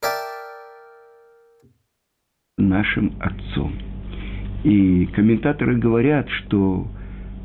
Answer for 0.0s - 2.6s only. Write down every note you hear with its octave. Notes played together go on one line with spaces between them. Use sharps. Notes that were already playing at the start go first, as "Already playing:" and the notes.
A#4 D5 E5 G5 A5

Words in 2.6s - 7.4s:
нашим отцом. И комментаторы говорят, что